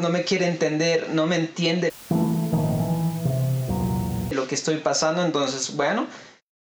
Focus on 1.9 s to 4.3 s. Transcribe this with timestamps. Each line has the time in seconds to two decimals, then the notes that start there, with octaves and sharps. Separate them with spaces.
2.11 E3 F#3 A3
2.51 G#1 A#2 D#3 F3
2.80 E3
3.25 C3
3.68 B1 E2 A#2 F#3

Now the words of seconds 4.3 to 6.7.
lo que estoy pasando, entonces, bueno,